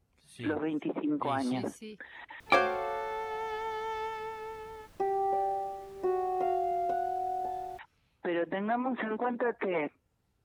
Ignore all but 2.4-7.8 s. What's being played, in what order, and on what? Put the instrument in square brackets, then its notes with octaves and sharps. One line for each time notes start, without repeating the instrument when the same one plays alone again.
[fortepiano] F#4 F5 D6 [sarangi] A4 [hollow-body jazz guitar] C5 C#5 G5
[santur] G4
D5
F#4
F5
F#5
A5